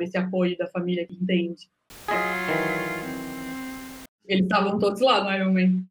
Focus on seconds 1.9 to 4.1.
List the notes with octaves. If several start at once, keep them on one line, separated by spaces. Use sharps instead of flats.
F#3 F4 G#4 D#5
D#3 E3
C4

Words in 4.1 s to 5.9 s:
Eles estavam todos lá no Iron Man.